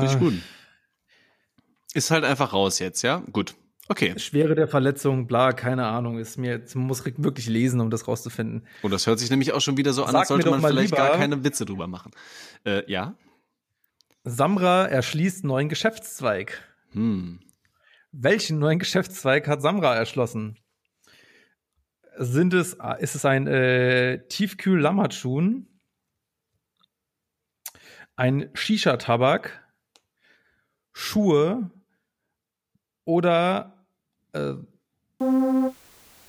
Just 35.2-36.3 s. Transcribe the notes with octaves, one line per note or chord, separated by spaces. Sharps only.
C4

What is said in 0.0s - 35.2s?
Finde ich gut. Ist halt einfach raus jetzt, ja? Gut. Okay. Schwere der Verletzung, bla, keine Ahnung. Ist mir, jetzt muss wirklich lesen, um das rauszufinden. Und oh, das hört sich nämlich auch schon wieder so Sag an, als sollte man vielleicht lieber, gar keine Witze drüber machen. Äh, ja? Samra erschließt neuen Geschäftszweig. Hm. Welchen neuen Geschäftszweig hat Samra erschlossen? Sind es, ist es ein äh, Tiefkühl-Lammertschun, ein Shisha-Tabak, Schuhe oder äh,